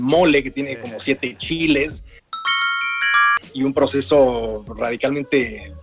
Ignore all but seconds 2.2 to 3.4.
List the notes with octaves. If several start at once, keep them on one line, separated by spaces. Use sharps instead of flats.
E6
C#6 E6 F6 A#6 C#7 G7
F6
D7
F#6 G#6 A#6 D7 F#7
D6 F6 F#6 G#6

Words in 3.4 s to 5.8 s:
y un proceso radicalmente